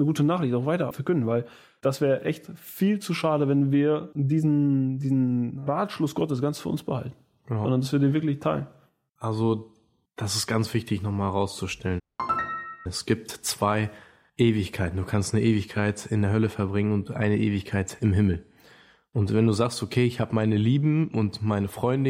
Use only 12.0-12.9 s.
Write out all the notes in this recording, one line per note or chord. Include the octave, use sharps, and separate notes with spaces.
C6
E6
A#6